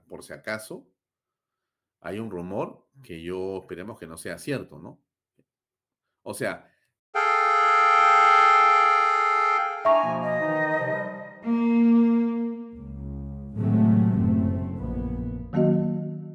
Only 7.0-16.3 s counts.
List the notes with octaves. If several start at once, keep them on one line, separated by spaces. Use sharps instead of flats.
G#4 A4 F5 G5
D4 E4 E5 G#5 A#5 C#6
B2 F3 A#3
D#5
D#3 E3 D#4
C3 F3
F3 G3
A#3
C#2
A2 C3 D#3 F#3 G#3 A3
F#1 A3 C4
A#1 B3
D#3 F#3 A#3 C#4 F#4 D#5